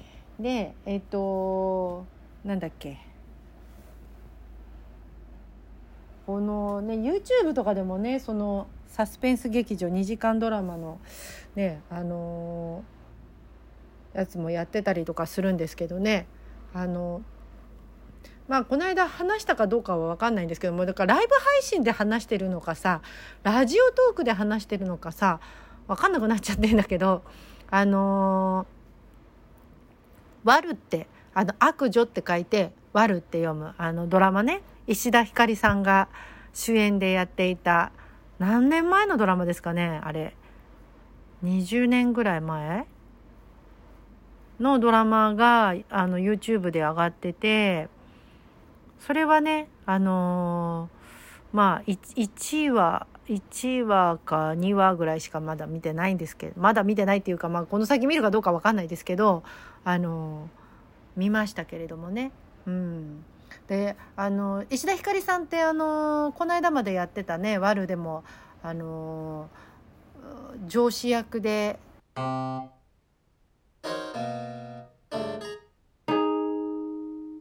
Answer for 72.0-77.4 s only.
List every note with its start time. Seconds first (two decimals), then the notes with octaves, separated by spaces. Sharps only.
72.17 C3
73.84 C#4 D#4 F#4 A#4 C5 C#5
74.14 B2 A#3
75.12 C#2 G2 A3 D4
75.41 G#4 A#5
76.08 D#4 G#4